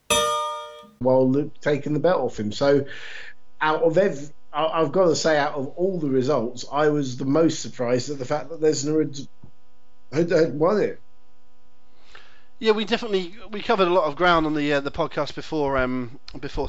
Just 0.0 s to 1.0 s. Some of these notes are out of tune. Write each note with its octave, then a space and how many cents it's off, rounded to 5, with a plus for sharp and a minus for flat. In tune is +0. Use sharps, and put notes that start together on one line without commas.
A#4 +5 D5 +30 D#6 -45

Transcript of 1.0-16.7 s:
while taking the belt off him. So, out of every, I've got to say, out of all the results, I was the most surprised at the fact that Lesnar had, had won it. Yeah, we definitely we covered a lot of ground on the uh, the podcast before um, before